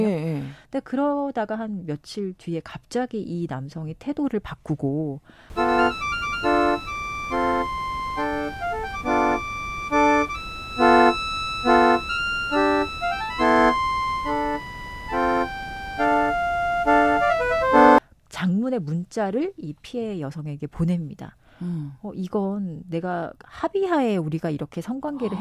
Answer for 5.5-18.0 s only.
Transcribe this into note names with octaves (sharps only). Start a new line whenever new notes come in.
B3 F4 A4 E6
E6
F6
E6
D6
F6
D6
F6
D4 F4 A4 E6
D6
C4 F4 A4 C6
D4 A4 G5
F5
A4
G5
D6
B3 D4 F4 A4 D6
D4 A4 D6
D6
E6
B3 F4 A4
B3 F4 A4
F6
D4 G4 E6
F5
G5
A5
B5
B3 E4 A4 C6
D4 A4 B5
A5
C4 F4 A4 G5
D4 A4 F5
D4 A4 F5
D5
E5
B4
E5
C5
B3 D4 A4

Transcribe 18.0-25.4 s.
장문의 문자를 이 피해 여성에게 보냅니다. 음. 어, 이건 내가 합의하에 우리가 이렇게 성관계를 아.